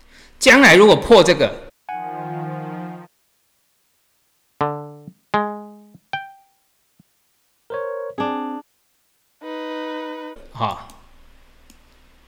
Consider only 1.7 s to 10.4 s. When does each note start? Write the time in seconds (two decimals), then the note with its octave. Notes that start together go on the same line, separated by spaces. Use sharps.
1.89 D#3 F3 F#5 G#5
4.61 D3
5.34 G#3
6.13 G5
7.70 A#4 C5 C#5
8.18 C4 D4 G#4
9.43 D#4 B4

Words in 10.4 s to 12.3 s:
哈。